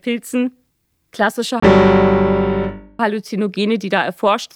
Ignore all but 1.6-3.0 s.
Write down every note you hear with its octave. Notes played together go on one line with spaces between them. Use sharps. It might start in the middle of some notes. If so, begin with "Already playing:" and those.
G1 F#3 G3